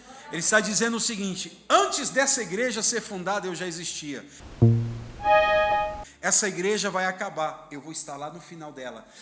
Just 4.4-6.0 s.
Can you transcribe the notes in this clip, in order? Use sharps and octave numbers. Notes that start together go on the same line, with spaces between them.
A#2
D#5 G#5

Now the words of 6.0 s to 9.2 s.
Essa igreja vai acabar, eu vou estar lá no final dela.